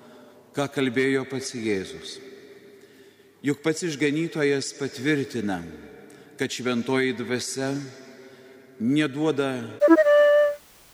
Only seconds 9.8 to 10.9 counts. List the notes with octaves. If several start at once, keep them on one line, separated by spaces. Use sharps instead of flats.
D5
E4
D#5
D5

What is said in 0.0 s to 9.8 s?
ką kalbėjo pats Jėzus. Juk pats išganytojas patvirtina, kad šventoji dvasia neduoda